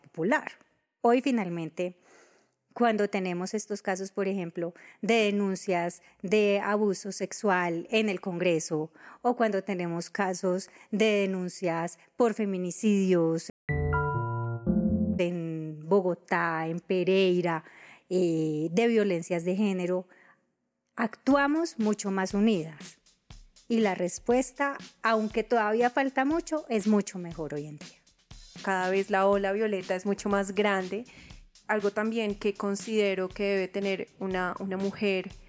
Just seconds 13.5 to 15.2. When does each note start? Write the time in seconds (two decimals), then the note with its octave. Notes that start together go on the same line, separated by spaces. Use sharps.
13.69 A1 E2 D3 B6
13.93 B5 F6
14.14 A#2
14.67 C2 F3 G#3 A3
14.89 F2